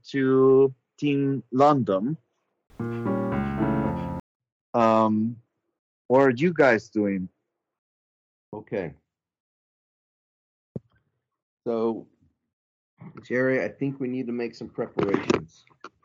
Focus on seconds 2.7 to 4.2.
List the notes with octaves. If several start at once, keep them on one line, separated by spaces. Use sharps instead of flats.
A#2
G3 C#4
C#2
C#3 E3 A3
F2